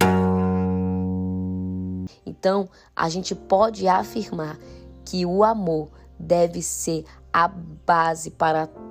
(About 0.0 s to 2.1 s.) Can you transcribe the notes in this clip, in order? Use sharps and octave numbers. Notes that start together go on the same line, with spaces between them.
F#2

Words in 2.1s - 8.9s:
Então, a gente pode afirmar que o amor deve ser a base para